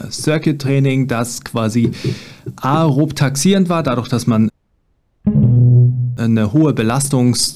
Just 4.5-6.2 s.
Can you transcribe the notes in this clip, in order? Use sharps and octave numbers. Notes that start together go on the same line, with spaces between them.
G#3
D3
B2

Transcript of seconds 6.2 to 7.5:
eine hohe Belastungs-